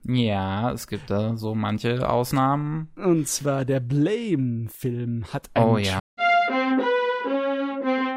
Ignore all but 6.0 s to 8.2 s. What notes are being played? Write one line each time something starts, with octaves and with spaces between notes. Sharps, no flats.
F5
C4
B4
C#4
C4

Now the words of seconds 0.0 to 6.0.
Ja, es gibt da so manche Ausnahmen. Und zwar der Blame-Film hat einen Oh ja.